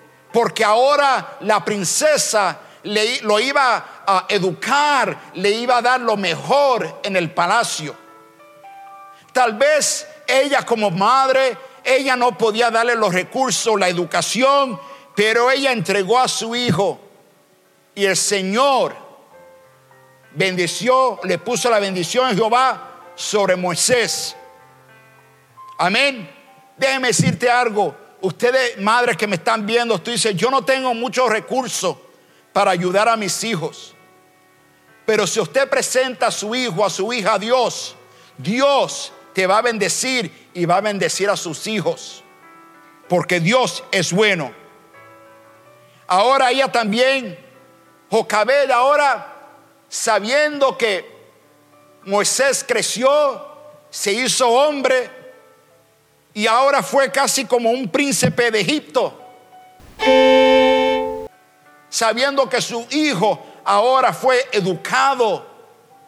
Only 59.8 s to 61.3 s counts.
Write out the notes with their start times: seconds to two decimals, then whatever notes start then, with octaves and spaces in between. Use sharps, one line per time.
60.00 C4 A4